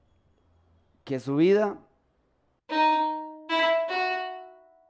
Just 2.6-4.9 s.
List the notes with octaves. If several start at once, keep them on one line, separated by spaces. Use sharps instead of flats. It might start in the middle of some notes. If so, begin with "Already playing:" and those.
D#4
E4
F#4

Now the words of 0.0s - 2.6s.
Que su vida,